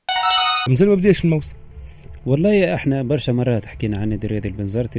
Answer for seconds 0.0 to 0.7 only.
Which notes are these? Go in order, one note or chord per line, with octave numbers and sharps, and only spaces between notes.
F#5
A#5
E6
F#5
D#6